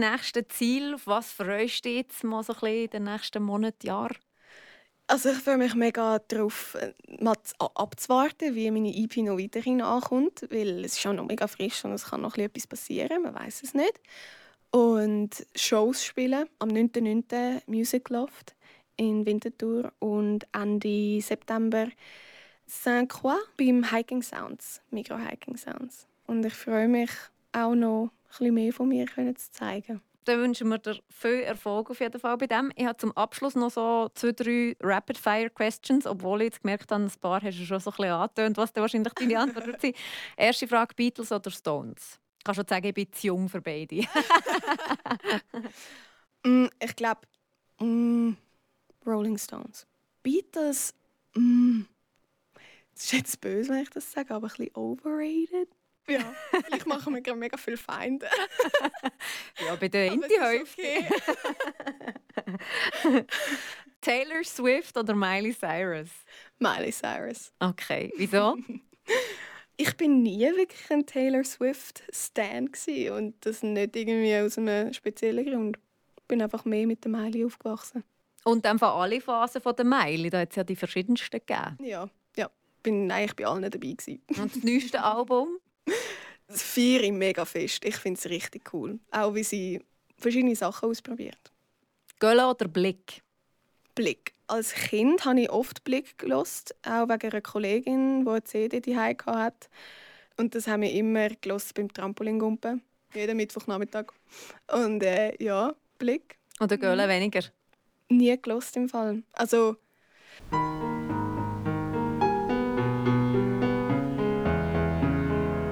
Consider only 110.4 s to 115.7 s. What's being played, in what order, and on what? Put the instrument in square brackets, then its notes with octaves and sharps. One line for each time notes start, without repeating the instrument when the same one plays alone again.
[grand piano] D#3 B5
A#3
G#2
G#2
D#3
A#3
G3 G#5
B3
B2
B2
G3
B3
C#3
G#3
E2
E2
C#3
G#3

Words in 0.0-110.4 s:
nächsten Ziele? Auf was freust du jetzt mal so ein bisschen in den nächsten Monaten, Jahren? Also ich freue mich mega darauf, äh, mal abzuwarten, wie meine EP noch weiterhin ankommt, weil es ist schon noch mega frisch und es kann noch etwas passieren, man weiß es nicht. Und Shows spielen am 9.9. Music Loft in Winterthur und Ende September Saint-Croix beim Hiking Sounds, Micro Hiking Sounds. Und ich freue mich auch noch ein bisschen mehr von mir zu zeigen dann wünschen wir dir viel Erfolg auf jeden Fall bei dem. Ich habe zum Abschluss noch so zwei, drei Rapid-Fire-Questions, obwohl ich jetzt gemerkt habe, ein paar hast du schon so ein bisschen angetönt, was dann wahrscheinlich deine Antwort wird sein. Erste Frage, Beatles oder Stones? Ich kann schon sagen, ich bin zu jung für beide. mm, ich glaube, mm, Rolling Stones. Beatles, mm, das ist jetzt böse, wenn ich das sage, aber ein bisschen overrated. Ja, vielleicht machen wir gerade mega viele Feinde. ja, bei der Indie-Hälfte. Okay. Taylor Swift oder Miley Cyrus? Miley Cyrus. Okay, wieso? ich bin nie wirklich ein Taylor Swift Stan und das nicht irgendwie aus einem speziellen Grund. Ich bin einfach mehr mit der Miley aufgewachsen. Und dann von alle Phasen von der Meile, da hat es ja die verschiedensten gegeben. Ja, ja. Bin eigentlich bei allen dabei gewesen. Und das neueste Album? Das feiere mega fest. Ich finde es richtig cool. Auch wie sie verschiedene Sachen ausprobiert. Gölle oder Blick? Blick. Als Kind habe ich oft Blick gelost, auch wegen einer Kollegin, die eine CD die hat. Und das haben wir immer gelost beim Trampolingumpen. Jeden Mittwochnachmittag. Und äh, ja, Blick. Oder Gölle mhm. weniger? Nie gelost im Fall. Also